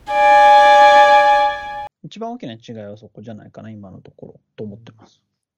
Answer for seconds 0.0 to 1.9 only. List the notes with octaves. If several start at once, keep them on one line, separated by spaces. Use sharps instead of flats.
D5 G#5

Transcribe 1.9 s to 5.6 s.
一番大きな違いはそこじゃないかな、今のところ、と思ってます。